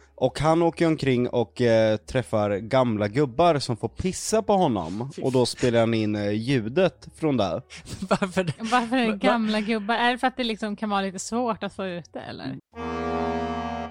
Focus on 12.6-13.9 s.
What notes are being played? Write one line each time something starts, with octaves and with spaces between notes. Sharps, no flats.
E2 A#3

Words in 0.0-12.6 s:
och han åker omkring och eh, träffar gamla gubbar som får pissa på honom, och då spelar han in eh, ljudet från det. Varför? det? Varför är det gamla gubbar? Är det för att det liksom kan vara lite svårt att få ut det eller?